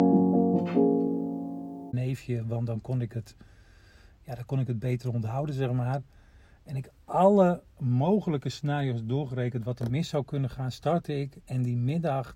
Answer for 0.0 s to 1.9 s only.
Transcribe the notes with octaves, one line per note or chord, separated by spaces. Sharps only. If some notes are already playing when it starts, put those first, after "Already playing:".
Already playing: F#3 A#3 C#4
F#3
A#3 C#4
F3
A#3 C#4 G#4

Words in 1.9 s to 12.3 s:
neefje, want dan kon ik het, ja, dan kon ik het beter onthouden, zeg maar. En ik alle mogelijke scenario's doorgerekend wat er mis zou kunnen gaan, startte ik. En die middag